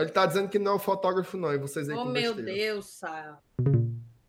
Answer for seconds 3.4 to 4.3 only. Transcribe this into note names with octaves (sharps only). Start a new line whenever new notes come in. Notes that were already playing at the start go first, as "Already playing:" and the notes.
B2
C#3
A#2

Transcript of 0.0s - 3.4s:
Ele tá dizendo que não é o fotógrafo, não, e vocês aí Oh, com meu besteira. Deus, Sal.